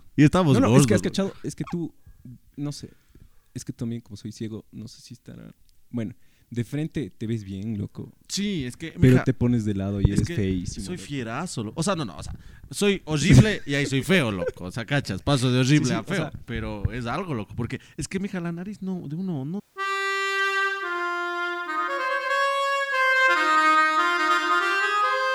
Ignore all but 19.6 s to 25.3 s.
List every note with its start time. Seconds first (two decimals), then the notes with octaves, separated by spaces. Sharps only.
19.78 G4
20.83 F4
21.68 D#4
21.77 F4
21.88 C#5
21.99 C5
22.10 C#5
22.19 C5
22.29 C#5
22.93 C5
23.15 C5
23.29 F4
23.35 D#4
23.56 D#4
23.77 D#4
23.98 F4
24.18 D#4
24.30 F4
24.39 D#4
24.50 F4
24.60 G4
24.82 G#4
25.03 C5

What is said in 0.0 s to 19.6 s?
Y estamos No, no, es gordos, que has cachado, es que tú, no sé, es que también como soy ciego, no sé si estará... Bueno, de frente te ves bien, loco, Sí, es que, pero mija, te pones de lado y es eres feísimo. Soy loco. fierazo, loco. O sea, no, no, o sea, soy horrible y ahí soy feo, loco. O sea, cachas, paso de horrible Sí, sí, a o feo. sea- pero es algo, loco, porque es que, mija, la nariz no, de uno no